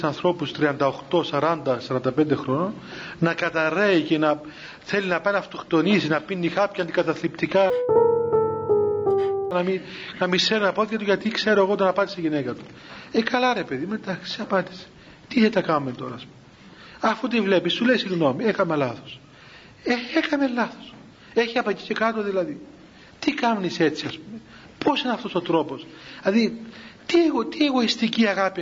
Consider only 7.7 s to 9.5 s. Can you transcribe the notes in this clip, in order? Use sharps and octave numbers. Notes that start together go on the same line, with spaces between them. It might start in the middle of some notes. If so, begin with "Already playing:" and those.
Already playing: B4
A4
A#4
A4
G#4
G4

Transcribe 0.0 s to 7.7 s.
ανθρώπους 38, 40, 45 χρόνων να καταραίει και να θέλει να πάει να αυτοκτονήσει, να πίνει χάπια αντικαταθλιπτικά,